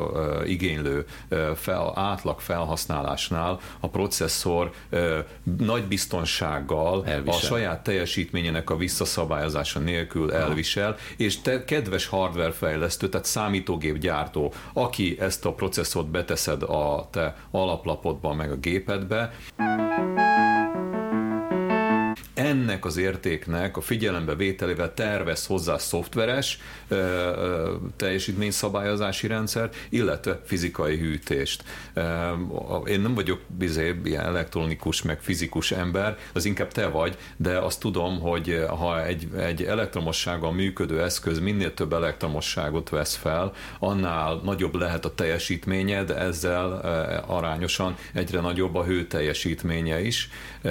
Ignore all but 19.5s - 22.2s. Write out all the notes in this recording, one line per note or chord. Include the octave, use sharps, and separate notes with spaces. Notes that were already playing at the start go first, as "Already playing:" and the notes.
A2 G#5
F#5
E4
G#5
F#3
A3 G#5
A2
E4
F#3
A3
A2
E4
F#3
A3 A5
A2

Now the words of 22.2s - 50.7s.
ennek az értéknek a figyelembe vételével tervez hozzá szoftveres teljesítményszabályozási rendszert, illetve fizikai hűtést. Én nem vagyok bizé, ilyen elektronikus, meg fizikus ember, az inkább te vagy, de azt tudom, hogy ha egy, egy elektromossággal működő eszköz minél több elektromosságot vesz fel, annál nagyobb lehet a teljesítménye, de ezzel arányosan egyre nagyobb a hő teljesítménye is,